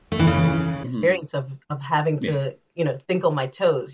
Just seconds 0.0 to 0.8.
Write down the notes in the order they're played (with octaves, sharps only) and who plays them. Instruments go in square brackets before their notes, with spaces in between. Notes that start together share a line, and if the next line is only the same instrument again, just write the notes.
[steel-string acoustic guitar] A3
E3
C#3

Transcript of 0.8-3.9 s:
experience of, of having to, you know, think on my toes.